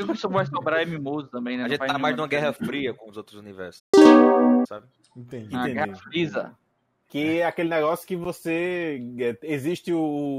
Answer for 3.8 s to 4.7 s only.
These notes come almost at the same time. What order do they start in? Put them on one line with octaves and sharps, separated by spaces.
G4 D#4 C#5 B3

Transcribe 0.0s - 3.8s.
o que vai sobrar é mimoso também, né? a gente tá mais numa guerra fria com os outros universos,